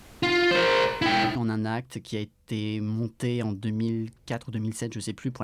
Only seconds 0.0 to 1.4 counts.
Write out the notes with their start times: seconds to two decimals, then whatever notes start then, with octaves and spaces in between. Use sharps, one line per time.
0.23 F4
0.51 A#4 C5
1.02 E4 G5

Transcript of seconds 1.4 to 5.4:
en un acte, qui a été montée en 2004 ou 2007, je sais plus, pour